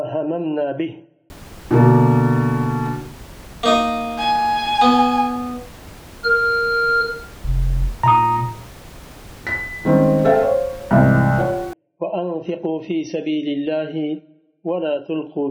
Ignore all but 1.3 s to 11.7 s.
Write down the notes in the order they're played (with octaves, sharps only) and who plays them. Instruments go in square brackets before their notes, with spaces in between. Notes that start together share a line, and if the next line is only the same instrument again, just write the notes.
[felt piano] B2 D3 A#3
[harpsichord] A#3 D#4 D#5
[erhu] G#5
[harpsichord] B3
[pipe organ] A#4 F6
[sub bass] F1
[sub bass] A#2 [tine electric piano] A#5 D#6
[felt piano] B6
D#3 G3 G#3 C4 C#4
G#4 A4 C5 E5 F5 G5
C5 C#5 F5
C2 G#2 E3
F4 C#5 F#5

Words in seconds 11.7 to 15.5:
وأنفقوا في سبيل الله ولا تلقوا